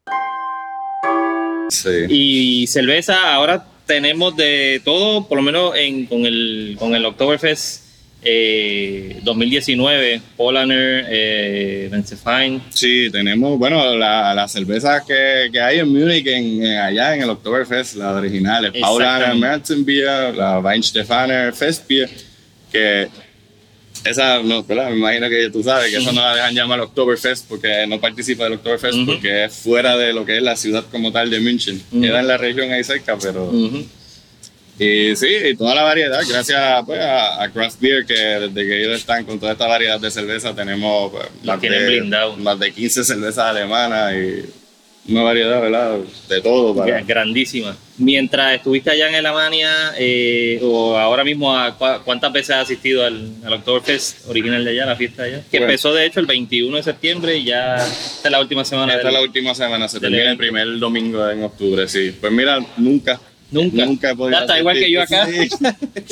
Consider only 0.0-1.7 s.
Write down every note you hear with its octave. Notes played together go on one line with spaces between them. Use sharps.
G5 C6
E4 G4 C#5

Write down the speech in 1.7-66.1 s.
Sí. Y cerveza, ahora tenemos de todo, por lo menos en, con, el, con el Oktoberfest eh, 2019, Polaner, eh, Benzefine. Sí, tenemos, bueno, la- las cervezas que, que hay en Múnich, en, en- allá en el Oktoberfest, las originales, Paulaner. Märzenbier, la Weinstefaner Festbier, que esa, no, ¿verdad? me imagino que tú sabes que eso no la dejan llamar Oktoberfest porque no participa del Oktoberfest Ujú. porque es fuera de lo que es la ciudad como tal de München. Queda en la región ahí cerca, pero... Y sí, y toda la variedad, gracias pues, a, a Craft Beer, que desde que ellos están con toda esta variedad de cerveza, tenemos pues, más, de, blindado. más de 15 cervezas alemanas y una variedad, ¿verdad? De todo. Para... Grandísima. Mientras estuviste allá en Alemania, eh, o ahora mismo, a ¿cuántas veces has asistido al, al Oktoberfest original de allá, la fiesta de allá? Que empezó de hecho el 21 de septiembre y ya esta es la última semana. Esta es la última semana, se termina el primer domingo en octubre, sí. Pues mira, nunca. Nunca. Nunca he podido. está igual que yo acá.